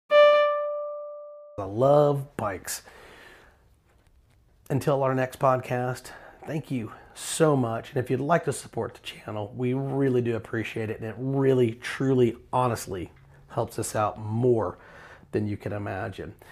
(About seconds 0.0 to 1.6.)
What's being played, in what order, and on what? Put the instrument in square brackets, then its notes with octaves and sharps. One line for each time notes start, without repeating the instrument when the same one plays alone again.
[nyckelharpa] D5